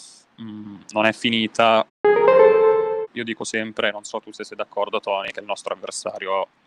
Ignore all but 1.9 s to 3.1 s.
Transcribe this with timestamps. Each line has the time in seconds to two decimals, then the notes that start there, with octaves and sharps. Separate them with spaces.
2.05 G#4
2.16 A#4
2.28 C5
2.39 A4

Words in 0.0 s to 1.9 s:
mh, mm, non è finita.